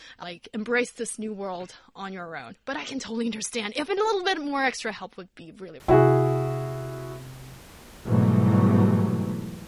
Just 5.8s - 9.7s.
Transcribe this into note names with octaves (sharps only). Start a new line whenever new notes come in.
C3 E4 F#4 G#4
G#2 B2 E3 F#3 G3 A3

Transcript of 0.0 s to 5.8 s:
Like, embrace this new world on your own. But I can totally understand if a little bit more extra help would be really,